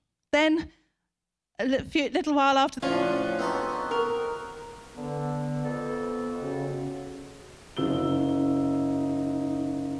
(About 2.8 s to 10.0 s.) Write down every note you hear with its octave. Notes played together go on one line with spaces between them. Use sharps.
A2 F3 C#4 D4 F4
F#5
B3 C4 D#4 F#4 A4
A#4
D3 B3
F2 A4
C#3 F#4
F#1 D#4 E6 G7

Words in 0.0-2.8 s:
then a few, little while after